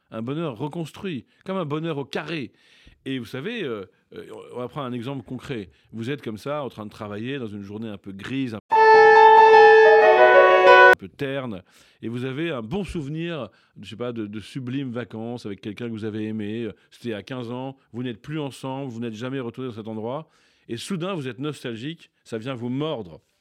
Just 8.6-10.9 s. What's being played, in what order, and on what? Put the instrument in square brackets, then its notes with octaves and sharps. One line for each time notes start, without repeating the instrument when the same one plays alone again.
[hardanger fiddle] A4 [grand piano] A5
[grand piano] G#5
A5
[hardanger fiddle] A4 [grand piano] A5
[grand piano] G#5
G#5
D#5
[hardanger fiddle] F#4 [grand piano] D#5
[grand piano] B4
C#5
C#5
B4